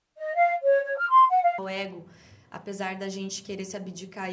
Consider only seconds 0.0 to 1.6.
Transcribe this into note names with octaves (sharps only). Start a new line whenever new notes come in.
D#5
F5
C#5
C#5
F6
C6
F#5
F5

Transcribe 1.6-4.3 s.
o ego, apesar da gente querer se abdicar,